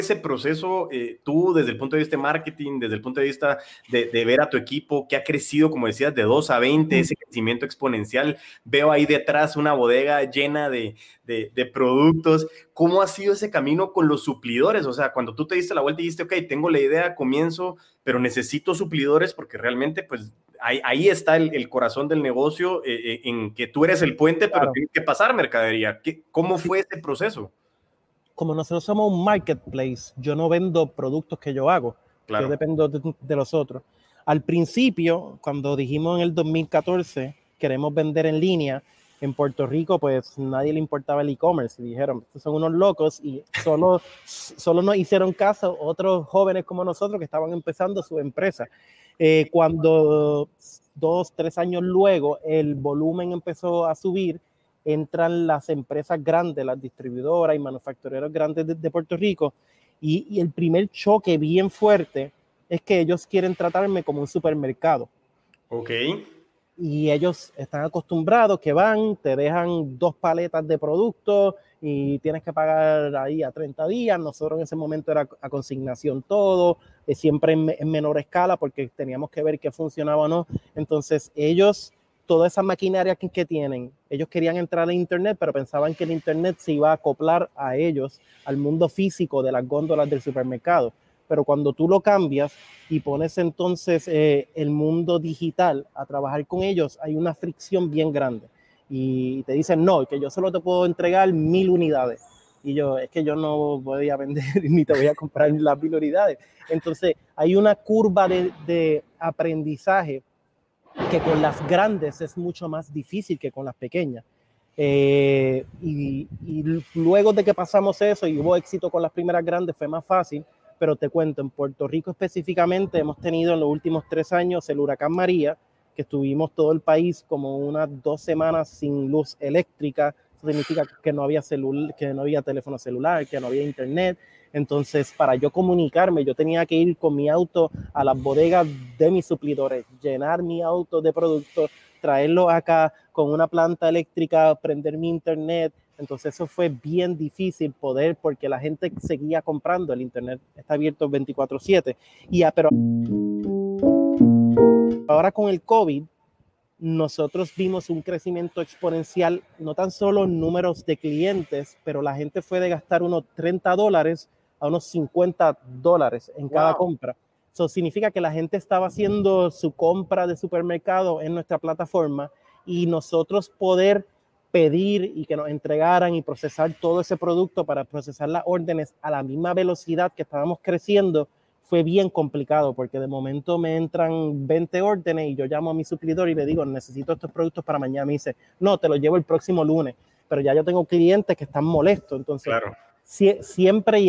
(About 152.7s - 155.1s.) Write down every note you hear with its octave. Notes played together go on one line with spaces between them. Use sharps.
A#2
G#3 D#4
G3
C#4 E4
A#2
A#3 E4 G4 A#4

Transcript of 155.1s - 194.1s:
ahora con el COVID, nosotros vimos un crecimiento exponencial, no tan solo en números de clientes, pero la gente fue de gastar unos 30 dólares a unos 50 dólares en cada compra. Eso significa que la gente estaba haciendo su compra de supermercado en nuestra plataforma y nosotros poder pedir y que nos entregaran y procesar todo ese producto para procesar las órdenes a la misma velocidad que estábamos creciendo fue bien complicado porque de momento me entran 20 órdenes y yo llamo a mi suplidor y le digo, necesito estos productos para mañana. Me dice, no, te los llevo el próximo lunes, pero ya yo tengo clientes que están molestos. Entonces, claro siempre y